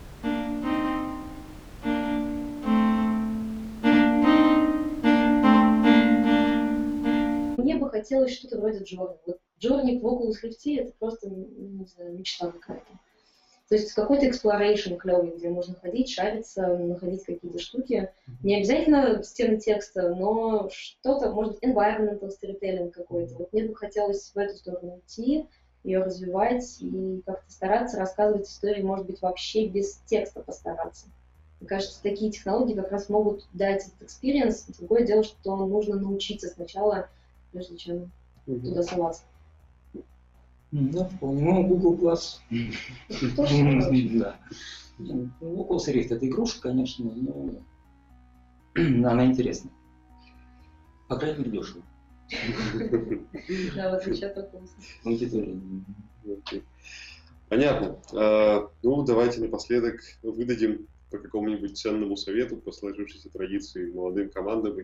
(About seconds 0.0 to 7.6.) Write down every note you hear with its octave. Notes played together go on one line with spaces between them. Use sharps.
A#3 D4
C4 D#4
A#3 D4
A3 C4
A#3 D4
C4 D#4
A#3 D4
A3 C4
A#3 D4
A#3 D4
A#3 D4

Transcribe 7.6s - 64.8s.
мне бы хотелось что-то вроде Джорни. Вот Джорни в Oculus Rift это просто, не знаю, мечта какая-то. То есть какой-то exploration клевый, где можно ходить, шариться, находить какие-то штуки. Не обязательно стены текста, но что-то, может быть, environmental storytelling какой-то. Вот мне бы хотелось в эту сторону идти, ее развивать и как-то стараться рассказывать истории, может быть, вообще без текста постараться. Мне кажется, такие технологии как раз могут дать этот experience. Другое дело, что нужно научиться сначала, прежде чем mm-hmm. туда соваться. Да, вполне. Ну, Google Plus. Да. Oculus Rift это игрушка, конечно, но она интересная. По крайней мере, дешево. Да, в отличие от Oculus. Понятно. А, ну, давайте напоследок выдадим по какому-нибудь ценному совету по сложившейся традиции молодым командам и